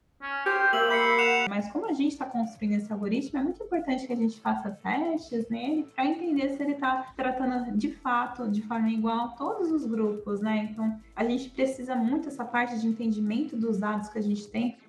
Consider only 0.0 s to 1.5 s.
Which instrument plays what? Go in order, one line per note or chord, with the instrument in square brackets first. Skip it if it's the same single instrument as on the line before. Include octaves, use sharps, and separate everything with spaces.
[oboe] C#4
[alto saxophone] G4 [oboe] C5
[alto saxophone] A#3 [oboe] E5 [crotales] F#7
[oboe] B5 [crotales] G6 C7 C#7
[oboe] F#5 [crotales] C#7 E7 F7